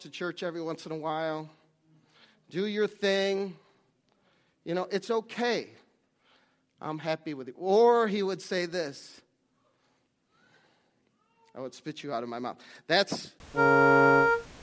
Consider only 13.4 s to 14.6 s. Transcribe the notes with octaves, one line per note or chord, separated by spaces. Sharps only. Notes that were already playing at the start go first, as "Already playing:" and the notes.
C#3 A#4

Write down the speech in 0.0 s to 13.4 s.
to church every once in a while, do your thing. You know, it's okay. I'm happy with you. Or he would say this Oh, I would spit you out of my mouth. That's,